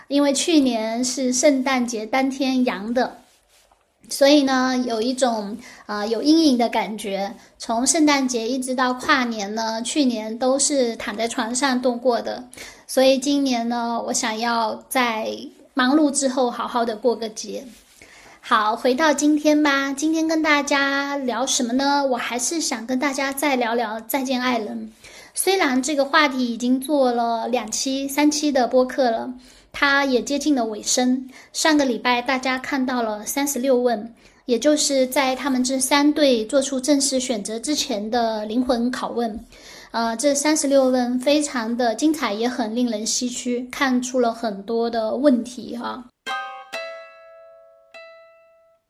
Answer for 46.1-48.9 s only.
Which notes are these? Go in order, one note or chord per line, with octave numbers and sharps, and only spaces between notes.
C5 C#5 G5 D#6
C#5 E5
E5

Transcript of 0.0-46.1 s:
因为去年是圣诞节当天阳的，所以呢有一种啊有阴影的感觉。从圣诞节一直到跨年呢，去年都是躺在床上度过的。所以今年呢，我想要在忙碌之后好好的过个节。好，回到今天吧。今天跟大家聊什么呢？我还是想跟大家再聊聊《再见爱人》。虽然这个话题已经做了两期、三期的播客了，它也接近了尾声。上个礼拜大家看到了三十六问，也就是在他们这三对做出正式选择之前的灵魂拷问。呃，这三十六问非常的精彩，也很令人唏嘘，看出了很多的问题哈。